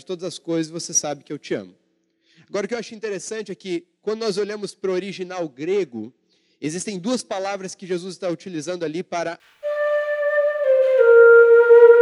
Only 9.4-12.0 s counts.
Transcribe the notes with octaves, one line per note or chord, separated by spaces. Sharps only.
D5
C5
C5
A#4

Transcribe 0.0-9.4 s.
de todas as coisas, você sabe que eu te amo. Agora, o que eu acho interessante é que, quando nós olhamos para o original grego, existem duas palavras que Jesus está utilizando ali para